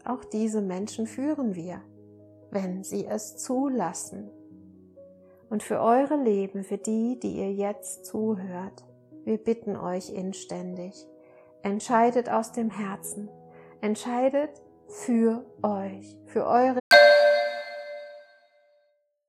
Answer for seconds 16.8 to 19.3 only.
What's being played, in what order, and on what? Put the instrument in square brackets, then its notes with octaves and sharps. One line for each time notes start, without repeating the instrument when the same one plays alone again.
[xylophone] D5 F5 G6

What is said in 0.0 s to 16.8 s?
auch diese Menschen führen wir, wenn sie es zulassen. Und für eure Leben, für die, die ihr jetzt zuhört, wir bitten euch inständig, entscheidet aus dem Herzen, entscheidet für euch, für eure